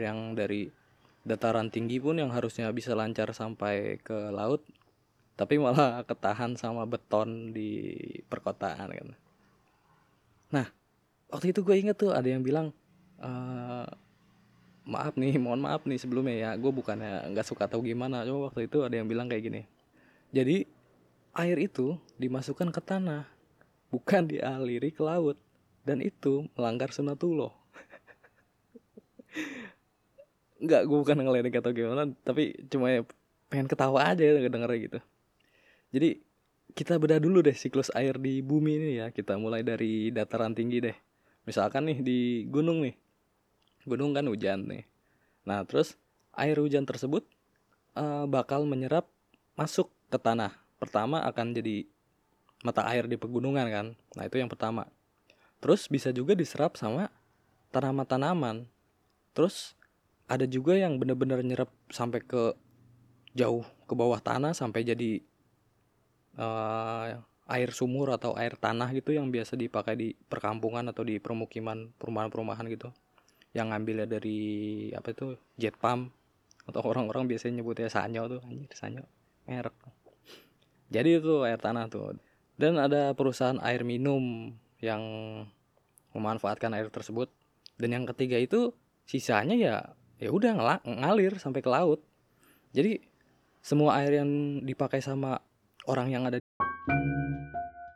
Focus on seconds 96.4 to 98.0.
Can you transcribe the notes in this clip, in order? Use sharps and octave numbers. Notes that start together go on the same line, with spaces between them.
C#6 G6
C#2 D3 F5 F#6 D7
F5